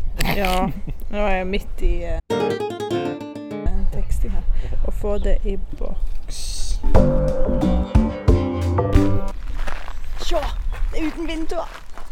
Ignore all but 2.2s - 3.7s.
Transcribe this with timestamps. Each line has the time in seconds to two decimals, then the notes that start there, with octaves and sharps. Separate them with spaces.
2.30 D#2 D3 G3 A#3 A#4
2.40 G#4
2.50 G4
2.60 G#4
2.70 F4
2.80 G#4
2.90 F2 D3 F3 F4
3.05 D4
3.21 D4
3.35 D4
3.51 D3 G#3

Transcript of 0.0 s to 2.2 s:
Ja, nå er jeg midt i